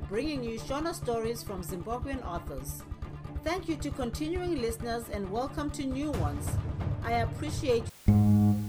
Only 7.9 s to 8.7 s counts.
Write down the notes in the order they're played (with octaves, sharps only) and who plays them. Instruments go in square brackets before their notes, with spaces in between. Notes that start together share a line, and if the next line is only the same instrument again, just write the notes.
[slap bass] G#2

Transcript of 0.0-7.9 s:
bringing you Shona stories from Zimbabwean authors. Thank you to continuing listeners and welcome to new ones. I appreciate